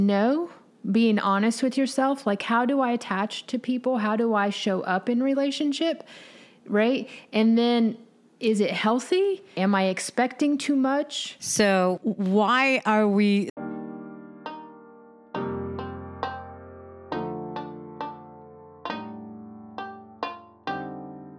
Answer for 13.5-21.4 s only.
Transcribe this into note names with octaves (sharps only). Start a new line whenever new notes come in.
D#3 G3 A#3 D4
D#4
F2 C3 G3 A#3 D#4
C4
C4
D3 F3 A3 D#4
D4
D4
F4
A2 G3 D4 D#4
G4
F4
D3 G3 C4 D#4 G4